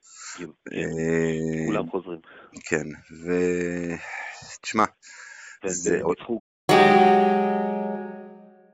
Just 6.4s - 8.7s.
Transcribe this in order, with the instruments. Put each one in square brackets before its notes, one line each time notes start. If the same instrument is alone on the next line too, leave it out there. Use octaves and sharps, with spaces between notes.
[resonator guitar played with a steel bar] F#3 G#3 G4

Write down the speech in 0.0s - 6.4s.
כן, אה, כולם חוזרים. כן, ותשמע, זה ניצחו